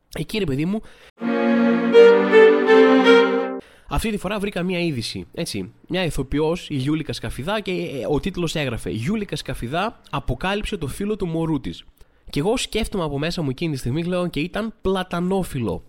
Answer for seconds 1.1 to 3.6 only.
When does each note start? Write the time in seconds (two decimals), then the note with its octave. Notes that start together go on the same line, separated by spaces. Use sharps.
1.21 F3 A#3 C#4
1.94 G3 B3 D4 A#4
2.31 A4
2.67 G3 C4 A4
3.04 A#4